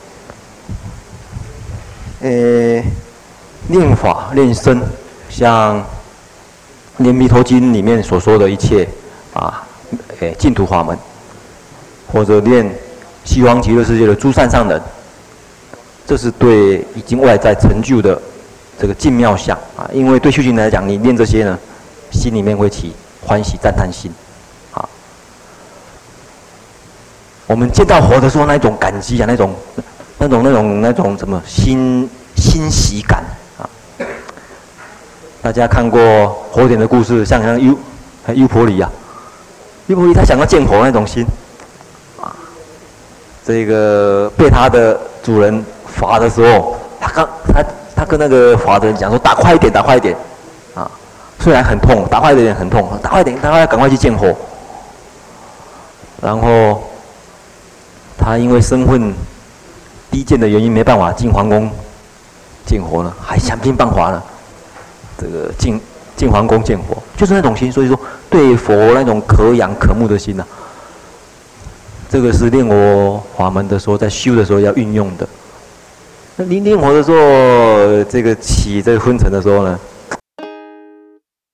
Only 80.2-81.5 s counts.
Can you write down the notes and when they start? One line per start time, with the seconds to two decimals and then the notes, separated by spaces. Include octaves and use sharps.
80.38 D#4 G#4